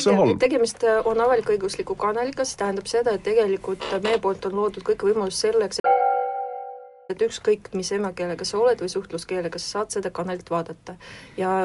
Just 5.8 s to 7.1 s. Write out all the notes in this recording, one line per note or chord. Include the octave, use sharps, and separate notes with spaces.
B4 C#5 F#5 G5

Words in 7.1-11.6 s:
et ükskõik, mis emakeelega sa oled või suhtluskeelega, sa saad seda kanalit vaadata. ja,